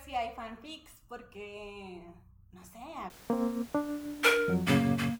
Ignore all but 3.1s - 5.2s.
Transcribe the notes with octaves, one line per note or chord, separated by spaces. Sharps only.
A#3 C4
D4
A#4
F2 F#3
F#2 A2 C#3 A#3
A#3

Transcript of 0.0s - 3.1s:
si hay fanfics porque, no sé, a